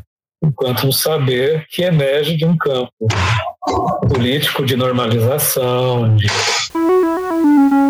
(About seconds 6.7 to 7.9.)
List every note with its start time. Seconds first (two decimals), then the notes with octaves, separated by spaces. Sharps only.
6.75 E4
6.89 F#4
7.03 E4
7.17 F#4
7.30 E4
7.44 D4
7.57 C#4
7.71 C#4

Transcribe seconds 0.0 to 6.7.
enquanto um saber que emerge de um campo político de normalização, de,